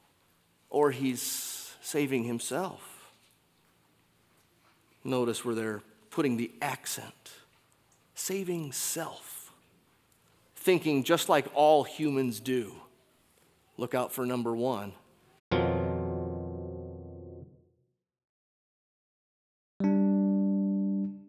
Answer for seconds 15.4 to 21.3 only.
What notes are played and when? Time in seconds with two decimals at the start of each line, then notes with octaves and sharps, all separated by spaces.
15.51 F2 B2 D#3 F3 F#3 F4
19.80 G3 D4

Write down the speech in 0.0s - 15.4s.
or he's saving himself. Notice where they're putting the accent saving self, thinking just like all humans do. Look out for number one